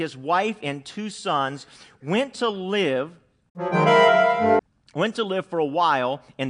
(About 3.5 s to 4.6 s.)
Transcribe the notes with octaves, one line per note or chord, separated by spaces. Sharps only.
F3 F#3
D#3 F#3 G#3 G5
A#4 E5 F5 B5
F5
G2 A3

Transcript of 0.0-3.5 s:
his wife and two sons, went to live